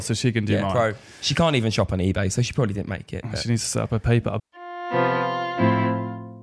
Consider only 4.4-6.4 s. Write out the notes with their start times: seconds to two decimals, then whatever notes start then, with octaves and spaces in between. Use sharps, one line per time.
4.57 F4
4.91 C3 F3 B3
5.57 A2 F3 C4 E4